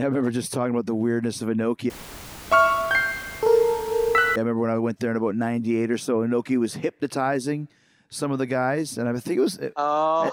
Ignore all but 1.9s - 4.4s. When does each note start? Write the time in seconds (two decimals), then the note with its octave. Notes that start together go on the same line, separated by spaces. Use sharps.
2.51 E5 C#6 F6
2.91 G6 C7
3.43 A4 A#4
4.15 E6 F#6 B6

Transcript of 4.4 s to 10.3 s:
I remember when I went there in about '98 or so. Inoki was hypnotizing some of the guys, and I think it was it, Oh.